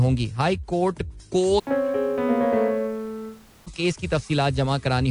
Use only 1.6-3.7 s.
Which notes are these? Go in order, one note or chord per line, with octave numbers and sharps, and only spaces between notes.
C#4
C4 C#5
C4 G#4
B3 C#5
A#3
A#3 C#5
A3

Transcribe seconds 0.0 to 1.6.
होंगी। हाई कोर्ट को